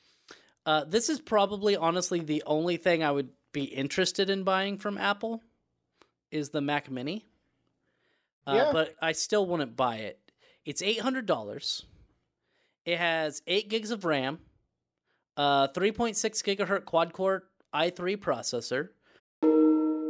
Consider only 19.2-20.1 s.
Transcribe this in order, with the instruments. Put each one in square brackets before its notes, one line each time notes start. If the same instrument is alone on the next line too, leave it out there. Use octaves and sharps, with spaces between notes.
[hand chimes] D#4 A#4